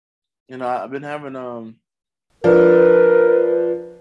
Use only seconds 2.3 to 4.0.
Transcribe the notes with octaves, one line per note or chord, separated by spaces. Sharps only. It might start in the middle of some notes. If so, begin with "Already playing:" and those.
F3 D4 A#4 B4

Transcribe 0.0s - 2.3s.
You know, I've been having um